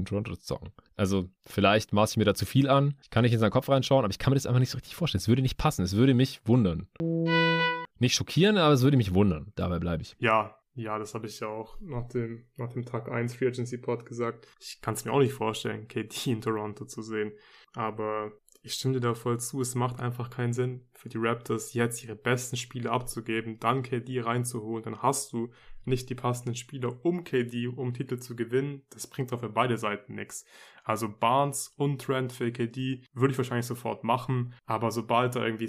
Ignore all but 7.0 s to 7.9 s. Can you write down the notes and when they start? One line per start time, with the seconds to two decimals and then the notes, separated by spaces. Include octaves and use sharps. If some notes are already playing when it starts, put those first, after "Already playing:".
Already playing: E3
7.28 B4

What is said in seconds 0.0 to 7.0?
in Toronto zu zocken. Also vielleicht maße ich mir da zu viel an. Ich kann nicht in seinen Kopf reinschauen, aber ich kann mir das einfach nicht so richtig vorstellen. Es würde nicht passen. Es würde mich wundern.